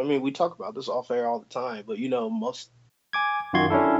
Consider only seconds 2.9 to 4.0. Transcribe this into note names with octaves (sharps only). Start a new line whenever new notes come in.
G#5 D6 G#6
F#2 D#3 F4 F#4 C6 G#6
C#4 D4 E4 A4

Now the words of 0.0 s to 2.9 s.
I mean, we talk about this off air all the time, but you know, most